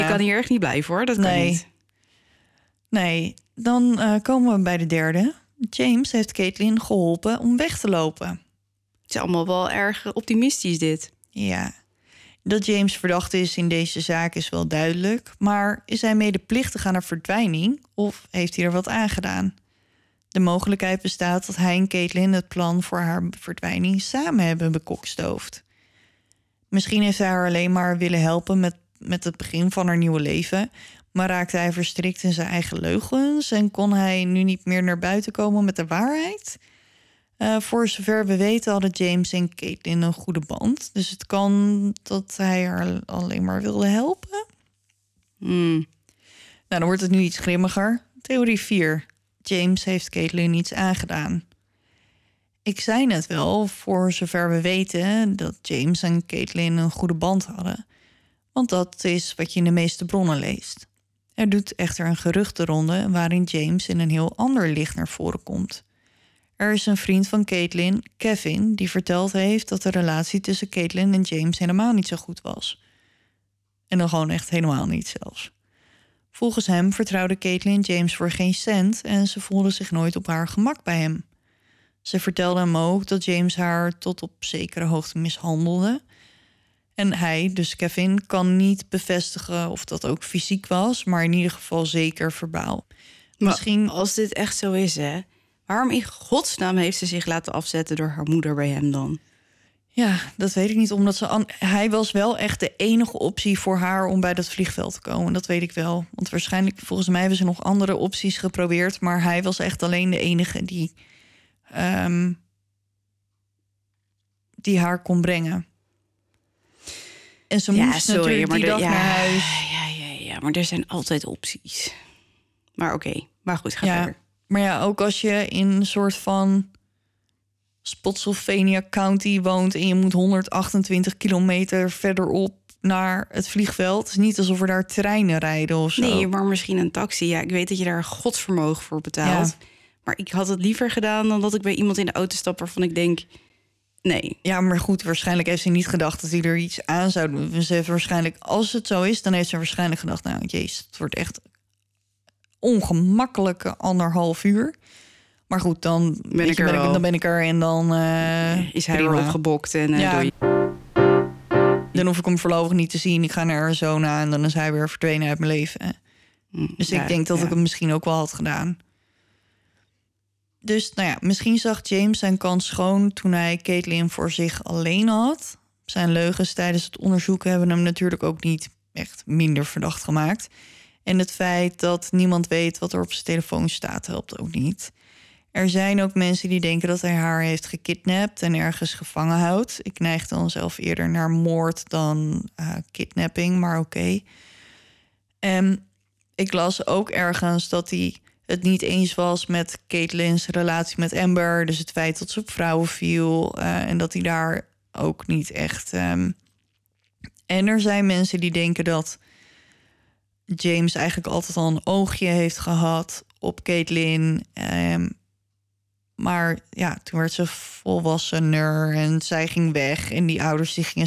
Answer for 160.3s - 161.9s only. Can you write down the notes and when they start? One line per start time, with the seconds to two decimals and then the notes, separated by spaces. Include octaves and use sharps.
160.42 C3 G3 D4 F4
160.96 C3 G3 D4 F4
161.51 C3 G3 D4 F4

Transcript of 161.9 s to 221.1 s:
dan hoef ik hem voorlopig niet te zien. Ik ga naar Arizona en dan is hij weer verdwenen uit mijn leven. Hm, Dus ja, ik denk dat ja. ik het misschien ook wel had gedaan. Dus nou ja, misschien zag James zijn kans schoon toen hij Caitlin voor zich alleen had. Zijn leugens tijdens het onderzoek hebben hem natuurlijk ook niet echt minder verdacht gemaakt. En het feit dat niemand weet wat er op zijn telefoon staat, helpt ook niet. Er zijn ook mensen die denken dat hij haar heeft gekidnapt en ergens gevangen houdt. Ik neig dan zelf eerder naar moord dan eh, kidnapping, maar oké. En ik las ook ergens dat hij het niet eens was met Caitlin's relatie met Amber. Dus het feit dat ze op vrouwen viel. eh, en dat hij daar ook niet echt. ehm, En er zijn mensen die denken dat James eigenlijk altijd al een oogje heeft gehad op Caitlin. Ehm, maar ja, toen werd ze volwassener en zij ging weg en die ouders die gingen